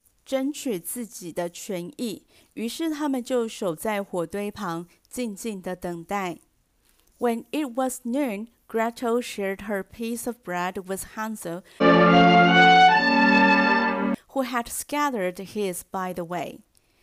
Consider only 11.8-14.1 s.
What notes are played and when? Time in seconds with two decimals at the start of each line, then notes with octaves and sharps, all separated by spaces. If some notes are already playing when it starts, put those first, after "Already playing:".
Already playing: F3 A3 C#4 D5
12.10 F5
12.52 F#5
12.92 G3 A#3 C#4 A5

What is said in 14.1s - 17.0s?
who had scattered his by the way.